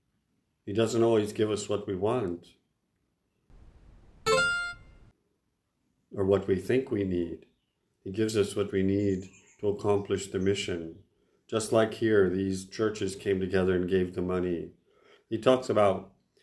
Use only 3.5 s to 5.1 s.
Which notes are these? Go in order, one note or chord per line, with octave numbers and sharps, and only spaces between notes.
A4
C5
F5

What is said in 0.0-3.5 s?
He doesn't always give us what we want